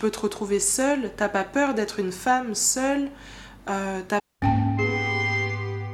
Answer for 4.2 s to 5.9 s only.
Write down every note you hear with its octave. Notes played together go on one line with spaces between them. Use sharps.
G#2 A#3 C#4 G5 A5
B3 G4 G#4 C6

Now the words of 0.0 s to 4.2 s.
peux te retrouver seule? T'as pas peur d'être une femme seule? T'as